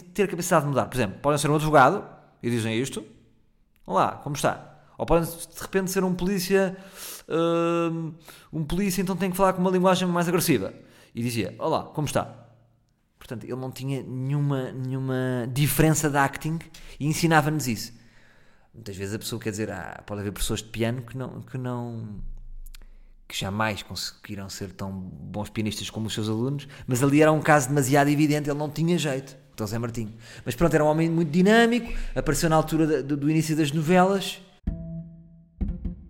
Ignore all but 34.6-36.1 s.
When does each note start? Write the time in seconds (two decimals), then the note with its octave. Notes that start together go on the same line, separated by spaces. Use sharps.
34.67 E3
35.61 F#3
35.68 F3
35.85 F3